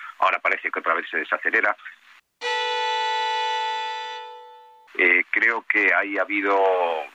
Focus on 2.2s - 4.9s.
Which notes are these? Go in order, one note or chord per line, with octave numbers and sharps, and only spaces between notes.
A4 B4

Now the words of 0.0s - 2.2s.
Ahora parece que otra vez se desacelera.